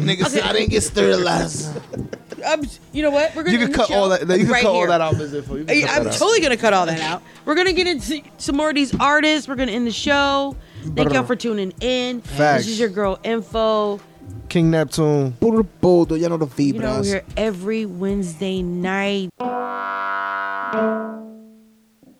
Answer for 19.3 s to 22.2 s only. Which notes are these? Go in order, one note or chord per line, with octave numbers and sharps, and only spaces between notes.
G2 B3
A3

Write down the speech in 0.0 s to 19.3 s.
Nigga said I didn't get sterilized. Um, you know what? We're gonna You can end the cut show all that. You can right cut all here. that out, Ms. Info. You can I- cut I'm that out. totally gonna cut all that out. We're gonna get into some more of these artists. We're gonna end the show. Thank y'all for tuning in. Facts. This is your girl Info. King Neptune. Puro puto, ya no lo You know vibras. we're here every Wednesday night.